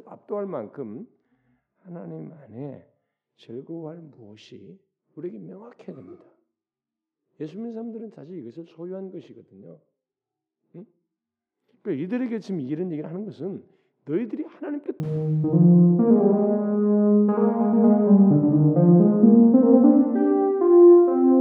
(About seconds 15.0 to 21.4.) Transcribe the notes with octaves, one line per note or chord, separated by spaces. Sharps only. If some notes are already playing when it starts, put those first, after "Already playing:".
Already playing: D#3
D#3
F3
A#3
G#3
G3
G#3
G#3
A#3
G#3
A#3
G#3
G3
D3
D3
D#3
F3
G#3
A#3
C4
A#3
C4
D4
G4
F4
C4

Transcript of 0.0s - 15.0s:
압도할 만큼 하나님 안에 즐거워할 무엇이 우리에게 명확해야 됩니다. 예수 믿는 사람들은 사실 이것을 소유한 것이거든요. 응? 그러니까 이들에게 지금 이런 얘기를 하는 것은 너희들이 하나님께